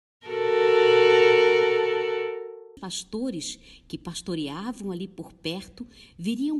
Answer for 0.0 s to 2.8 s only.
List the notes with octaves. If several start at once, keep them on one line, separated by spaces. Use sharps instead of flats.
F#4 A4 A#4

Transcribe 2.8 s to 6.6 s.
pastores que pastoreavam ali por perto viriam